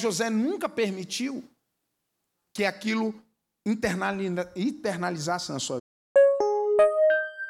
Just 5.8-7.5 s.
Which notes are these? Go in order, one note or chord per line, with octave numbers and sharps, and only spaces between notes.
C#5
G#4
D#5
G6